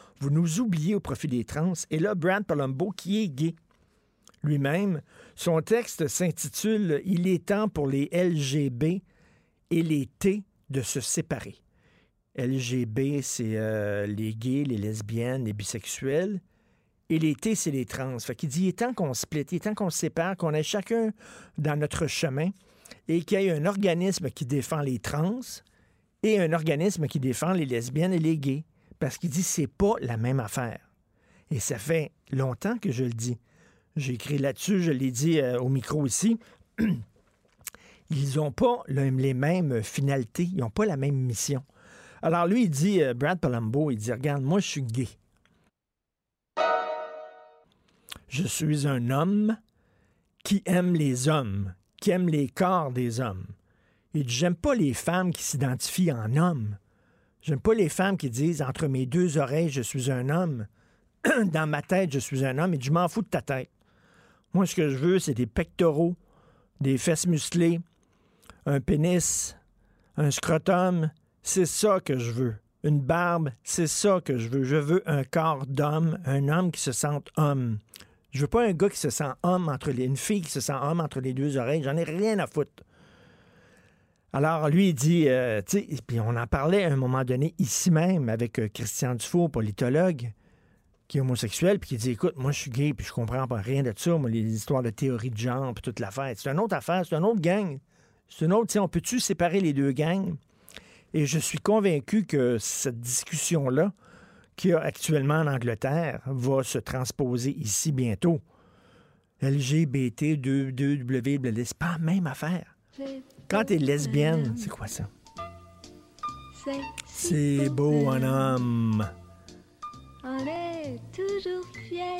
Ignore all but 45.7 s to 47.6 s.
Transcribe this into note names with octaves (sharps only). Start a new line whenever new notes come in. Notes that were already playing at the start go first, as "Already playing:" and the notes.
A#4 D#5 E5 F#5